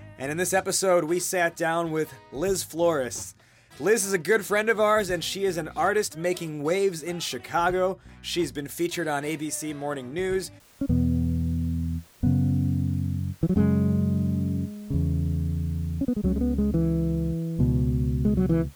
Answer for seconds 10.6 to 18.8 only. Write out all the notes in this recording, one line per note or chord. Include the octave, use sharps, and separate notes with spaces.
C#4
E2 B2 B3
F#2 C#3 B3
E3
F#3
F#2 C#3 G#3
E2 C#3
C#4
B3
G#3
C#2 C#3 F#3
G#3
B3
G#3
E3
C#2 B2
G#3
F#3
E3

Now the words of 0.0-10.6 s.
and in this episode, we sat down with Liz Flores. Liz is a good friend of ours, and she is an artist making waves in Chicago. She's been featured on ABC Morning News.